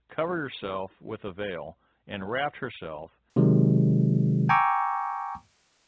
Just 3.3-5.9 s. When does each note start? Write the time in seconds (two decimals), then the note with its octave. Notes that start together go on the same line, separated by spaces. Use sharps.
3.36 C3 D#3 F#3 G#3
4.49 G5 G#5 A#5 C#6 D6 E6